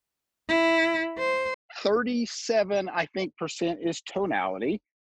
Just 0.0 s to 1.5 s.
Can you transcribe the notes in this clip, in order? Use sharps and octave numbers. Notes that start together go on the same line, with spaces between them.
E4
C5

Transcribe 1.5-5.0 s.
37, I think, percent is tonality,